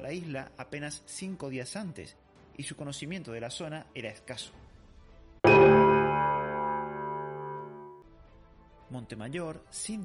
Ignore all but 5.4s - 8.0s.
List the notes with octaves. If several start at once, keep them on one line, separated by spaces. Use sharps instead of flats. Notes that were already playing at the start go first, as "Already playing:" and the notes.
D2 G4 D#7